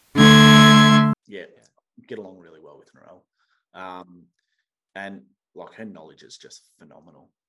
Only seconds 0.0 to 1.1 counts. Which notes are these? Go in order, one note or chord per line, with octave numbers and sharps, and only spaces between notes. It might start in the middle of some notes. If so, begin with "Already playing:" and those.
D3 A3 E5 C6 G#6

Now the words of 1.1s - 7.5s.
Yeah, yeah, get along really well with Narelle, um, and like her knowledge is just phenomenal.